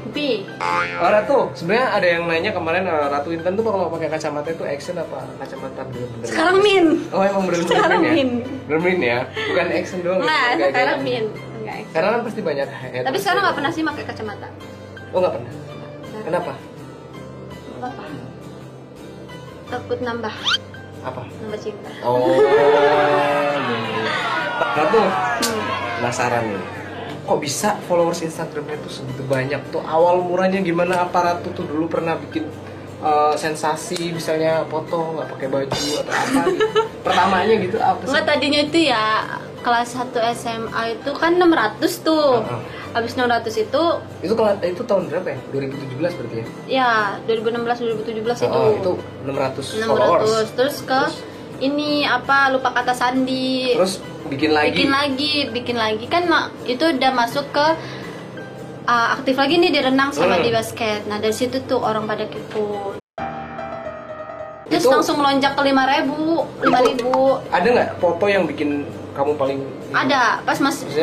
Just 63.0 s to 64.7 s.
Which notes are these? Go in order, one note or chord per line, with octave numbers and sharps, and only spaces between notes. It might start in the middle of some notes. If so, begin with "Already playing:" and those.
E1 D#2 D#3 E5 G5
E5 G5
E5
D#5
D#5
D#5
E5
D#5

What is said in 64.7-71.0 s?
Terus Itu- langsung melonjak ke 5000, 5000. ada nggak foto yang bikin kamu paling Ada pas mas Maksudnya?